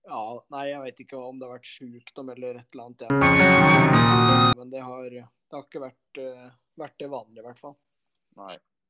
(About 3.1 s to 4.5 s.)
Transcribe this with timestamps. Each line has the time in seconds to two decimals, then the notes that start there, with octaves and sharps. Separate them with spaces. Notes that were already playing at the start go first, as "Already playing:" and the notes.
Already playing: C#3
3.21 F2 C#6
3.40 F#3
3.57 D#3
3.75 C3
3.93 A#2 D#6
4.11 F#4
4.29 C4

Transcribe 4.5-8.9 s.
men det har, det har ikke vært, vært det vanlige, i hvert fall. Nei.